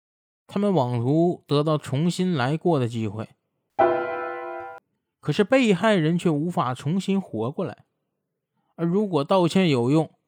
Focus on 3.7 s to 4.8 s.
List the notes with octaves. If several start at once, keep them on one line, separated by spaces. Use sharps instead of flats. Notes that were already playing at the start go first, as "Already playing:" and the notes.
F4 B4 E5 G5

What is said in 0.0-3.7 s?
他们妄图得到重新来过的机会，